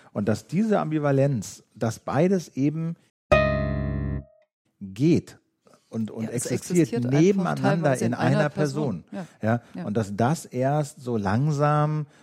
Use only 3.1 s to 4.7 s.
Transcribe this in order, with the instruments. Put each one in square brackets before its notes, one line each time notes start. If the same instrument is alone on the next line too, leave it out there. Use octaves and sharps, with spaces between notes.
[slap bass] C#2 G2 [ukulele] D#5 E5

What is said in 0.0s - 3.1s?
und dass diese Ambivalenz, dass beides eben